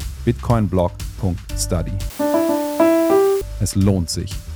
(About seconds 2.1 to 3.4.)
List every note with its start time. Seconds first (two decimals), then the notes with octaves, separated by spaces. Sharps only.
2.19 D4
2.34 E4
2.49 D4
2.80 E4
3.10 G4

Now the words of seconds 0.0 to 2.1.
bitcoinblog.study.